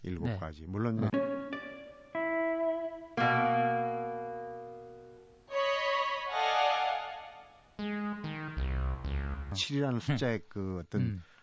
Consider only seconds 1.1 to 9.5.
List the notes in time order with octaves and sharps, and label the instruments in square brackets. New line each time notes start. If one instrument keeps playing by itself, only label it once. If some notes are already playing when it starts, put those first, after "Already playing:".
[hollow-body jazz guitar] C#4
D5
[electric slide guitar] E4
[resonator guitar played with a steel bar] B2 A#3
[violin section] C#5 D#5 B5
A4 D5 D#5 F5 F#5 G#5
[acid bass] G#3
D#3
C2
C#2